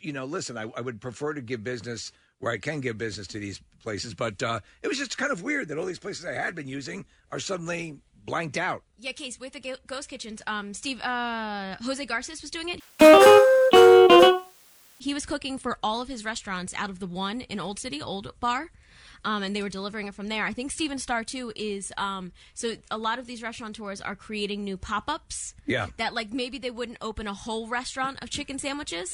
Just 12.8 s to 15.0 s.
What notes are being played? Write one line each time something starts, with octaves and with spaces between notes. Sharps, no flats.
D#4 D#5
G4
C5
G#4
F#4 A#4
F4 B4
C5
F#4